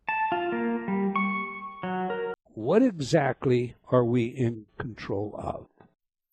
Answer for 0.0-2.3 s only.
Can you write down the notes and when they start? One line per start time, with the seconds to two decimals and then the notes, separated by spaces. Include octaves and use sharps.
0.09 A5
0.32 F4
0.52 A#3
0.88 G3
1.16 C#6
1.83 F#3
2.10 A#4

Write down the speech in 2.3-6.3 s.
what exactly are we in control of?